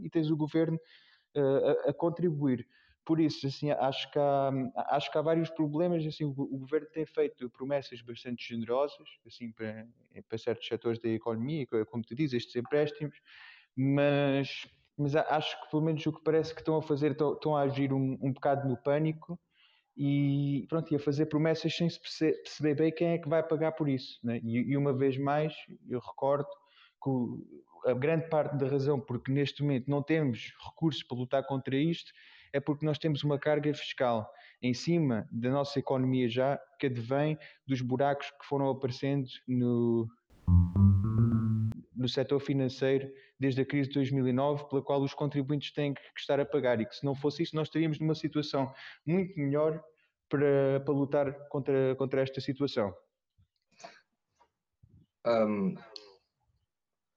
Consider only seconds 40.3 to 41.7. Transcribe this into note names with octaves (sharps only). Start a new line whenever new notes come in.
F2
G2
A2
A#2
A2